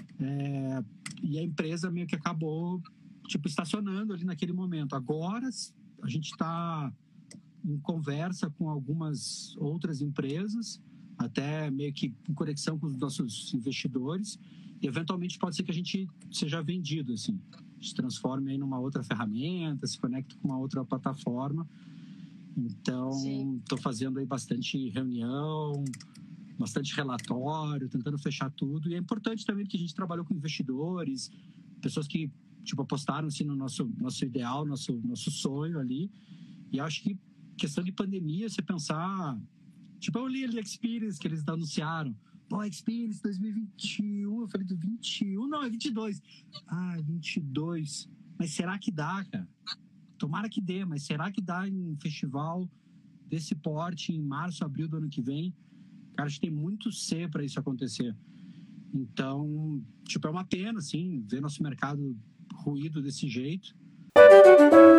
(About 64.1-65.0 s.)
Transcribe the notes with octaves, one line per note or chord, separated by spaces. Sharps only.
B4 D5
G4
F#4
D4
E4 C#5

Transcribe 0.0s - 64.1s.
é, e a empresa meio que acabou, tipo, estacionando ali naquele momento. Agora a gente está em conversa com algumas outras empresas, até meio que em conexão com os nossos investidores, e eventualmente pode ser que a gente seja vendido, assim, se transforme aí numa outra ferramenta, se conecte com uma outra plataforma. Então, estou fazendo aí bastante reunião, bastante relatório, tentando fechar tudo. E é importante também que a gente trabalhou com investidores, pessoas que tipo apostaram assim no nosso nosso ideal, nosso nosso sonho ali. E acho que questão de pandemia, você pensar, tipo eu li ali Experience que eles anunciaram, pô, Experience 2021, eu falei do 21, não, é 22. Ah, 22. Mas será que dá, cara? Tomara que dê, mas será que dá em um festival desse porte em março, abril do ano que vem? Cara, acho que tem muito C para isso acontecer. Então, tipo, é uma pena, assim, ver nosso mercado ruído desse jeito,